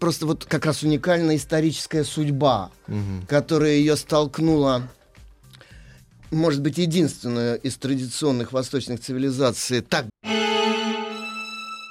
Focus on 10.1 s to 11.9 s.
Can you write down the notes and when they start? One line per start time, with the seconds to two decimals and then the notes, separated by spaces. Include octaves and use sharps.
10.25 A3 G#4 A4 F#6
11.10 E6